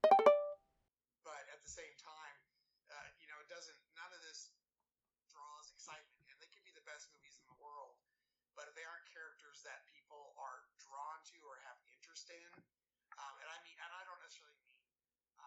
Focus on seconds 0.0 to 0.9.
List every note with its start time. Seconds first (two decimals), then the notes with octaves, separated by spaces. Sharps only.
0.04 D#5
0.11 G5
0.19 A4
0.26 D5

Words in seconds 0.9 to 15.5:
but at the same time, uh, you know, it doesn't. None of this draws excitement, and they could be the best movies in the world, but if they aren't characters that people are drawn to or have interest in, um, and I mean, and I don't necessarily mean